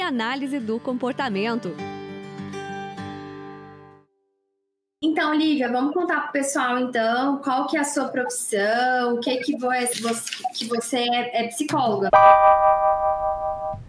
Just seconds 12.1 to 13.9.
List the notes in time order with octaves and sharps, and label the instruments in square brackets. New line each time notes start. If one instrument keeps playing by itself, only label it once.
[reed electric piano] D#5 G5 B5 D6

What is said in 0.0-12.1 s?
Análise do Comportamento. Então, Lívia, vamos contar para o pessoal, então, qual que é a sua profissão, o que que você, que você é, é psicóloga,